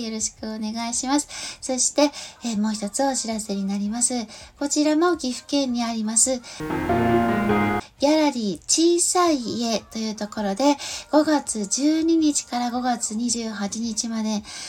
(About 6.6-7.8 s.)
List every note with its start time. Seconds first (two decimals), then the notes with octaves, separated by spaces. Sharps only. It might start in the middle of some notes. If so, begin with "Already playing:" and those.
Already playing: D#3
6.70 F2
6.89 A#2 F4
7.09 A#2
7.29 G#3
7.49 G#2 G#4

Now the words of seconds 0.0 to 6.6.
よろしくお願いします。そして、えーもう一つお知らせになります。こちらも岐阜県にあります、